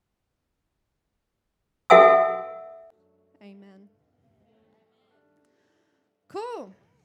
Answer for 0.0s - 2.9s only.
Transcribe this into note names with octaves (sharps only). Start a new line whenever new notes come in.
A4 E5 F#5 G#5 E6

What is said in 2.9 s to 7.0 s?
Amen. Cool.